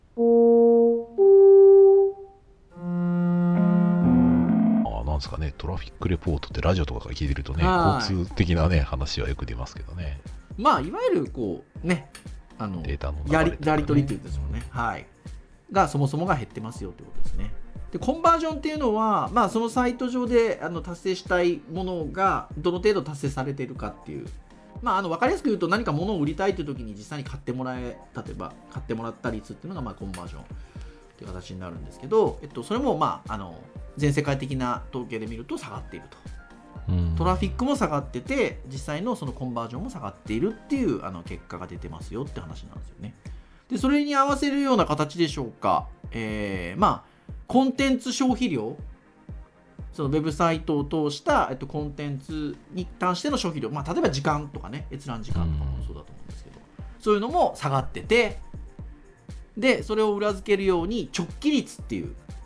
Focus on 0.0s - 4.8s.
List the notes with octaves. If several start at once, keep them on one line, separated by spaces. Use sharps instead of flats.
A#3
G4
F3
G#3
E2 B2 B3
A3 B3 C#4